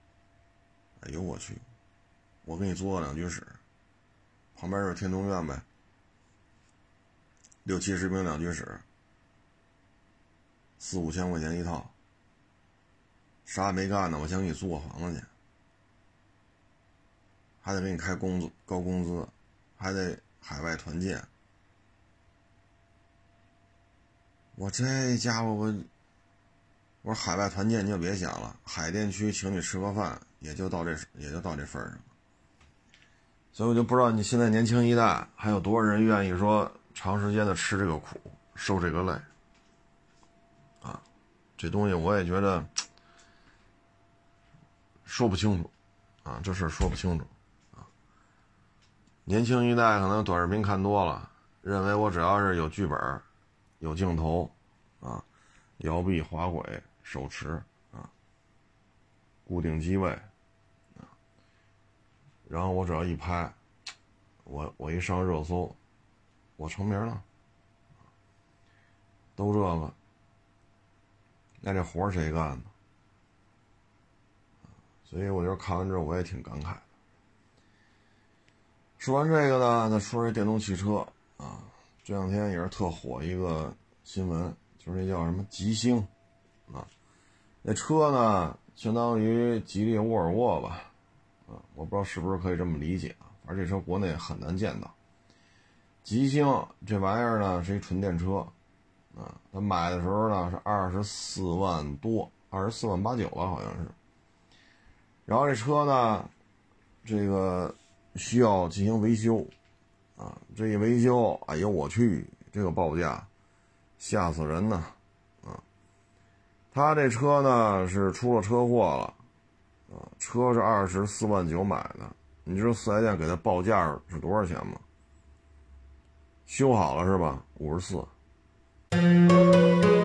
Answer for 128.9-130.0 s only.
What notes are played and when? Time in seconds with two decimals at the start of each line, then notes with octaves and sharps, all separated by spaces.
128.92 F3
129.29 C#5
129.53 B4
129.83 G#3